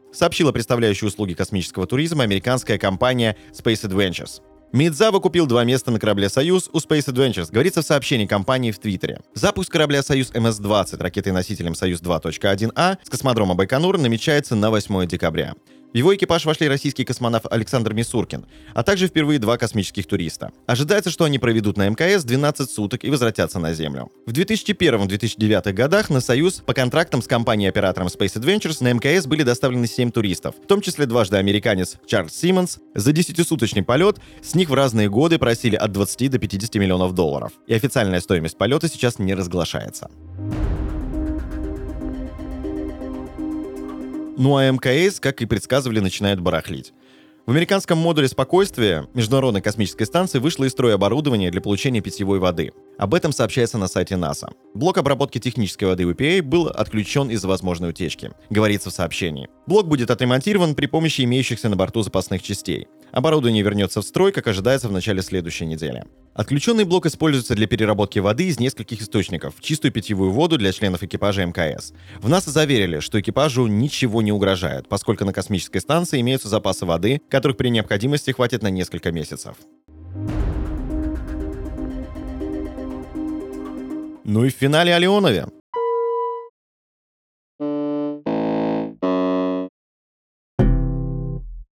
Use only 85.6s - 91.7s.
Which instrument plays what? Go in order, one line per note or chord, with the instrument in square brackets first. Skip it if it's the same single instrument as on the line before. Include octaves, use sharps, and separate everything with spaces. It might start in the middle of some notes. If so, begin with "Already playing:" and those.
[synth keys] A#4 B5
[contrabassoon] D3
A1
F#2
[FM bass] E1 [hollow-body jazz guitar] C3 E3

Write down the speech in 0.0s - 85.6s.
Сообщила представляющая услуги космического туризма американская компания Space Adventures. Мидзава купил два места на корабле «Союз» у Space Adventures, говорится в сообщении компании в Твиттере. Запуск корабля «Союз МС-20» ракетой-носителем «Союз 2.1А» с космодрома Байконур намечается на 8 декабря. В его экипаж вошли российский космонавт Александр Мисуркин, а также впервые два космических туриста. Ожидается, что они проведут на МКС 12 суток и возвратятся на Землю. В 2001-2009 годах на «Союз» по контрактам с компанией-оператором Space Adventures на МКС были доставлены 7 туристов, в том числе дважды американец Чарльз Симмонс. За 10-суточный полет с них в разные годы просили от 20 до 50 миллионов долларов. И официальная стоимость полета сейчас не разглашается. Ну а МКС, как и предсказывали, начинает барахлить. В американском модуле спокойствия Международной космической станции вышло из строя оборудование для получения питьевой воды. Об этом сообщается на сайте НАСА. Блок обработки технической воды EPA был отключен из-за возможной утечки, говорится в сообщении. Блок будет отремонтирован при помощи имеющихся на борту запасных частей. Оборудование вернется в строй, как ожидается в начале следующей недели. Отключенный блок используется для переработки воды из нескольких источников, чистую питьевую воду для членов экипажа МКС. В НАСА заверили, что экипажу ничего не угрожает, поскольку на космической станции имеются запасы воды, которых при необходимости хватит на несколько месяцев. Ну и в финале о Леонове.